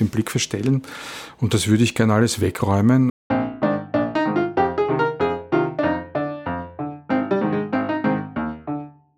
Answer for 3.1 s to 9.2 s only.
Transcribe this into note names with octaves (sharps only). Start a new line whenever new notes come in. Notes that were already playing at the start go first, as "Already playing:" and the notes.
A#1 C4
G#2 D#3 D4
A#1 D4
D#4
G#2 D#3
F4
F2 G4
G#4
C3 D#3
A#4
F2 G#4
C3 D#3 F4
D4
F2 D#4
D3 D4
F2
D3
G#1 C4
G3
G#2 D#3
G#3
G#1 C4
D#4
G#2 D#3 C4
D#2
D3